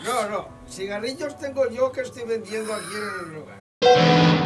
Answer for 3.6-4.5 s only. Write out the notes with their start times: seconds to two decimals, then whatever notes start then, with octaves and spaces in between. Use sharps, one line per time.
3.82 B4 C5 F#5
3.95 E2 D3